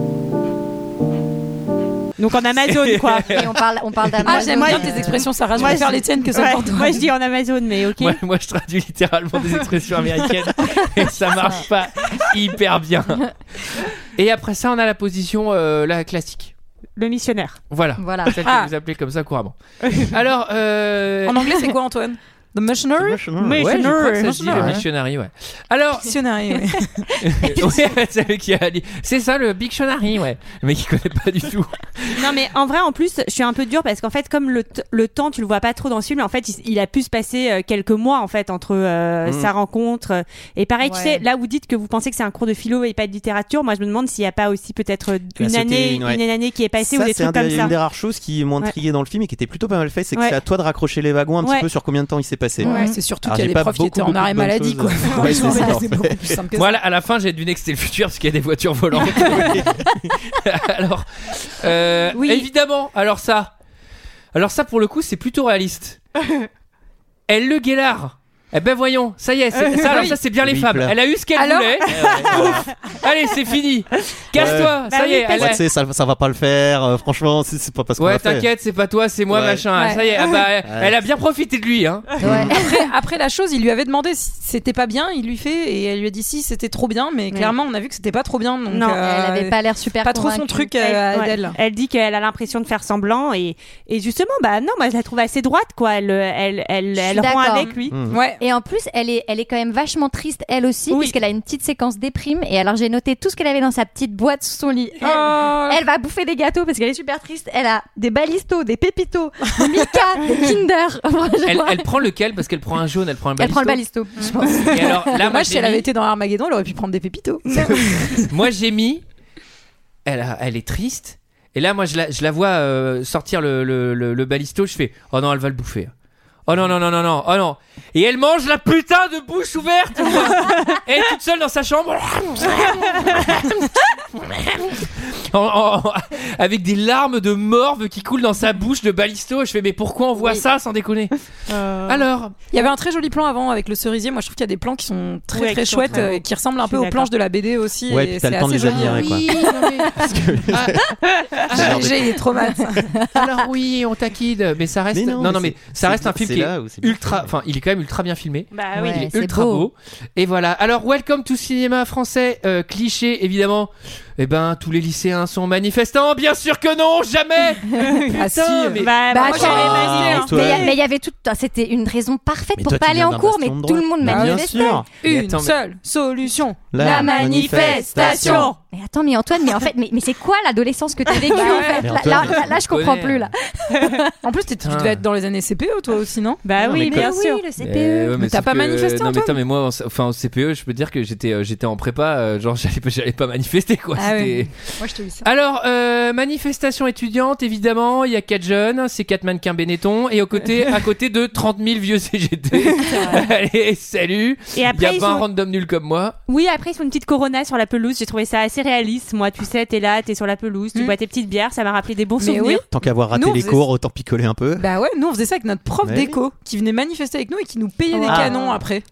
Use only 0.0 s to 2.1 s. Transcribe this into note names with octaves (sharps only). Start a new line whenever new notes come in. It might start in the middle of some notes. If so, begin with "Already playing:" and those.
Already playing: C3 D#3 A#3 D4
F3 G#3 D4
D#3 A#3 D4
A#2 G3 D4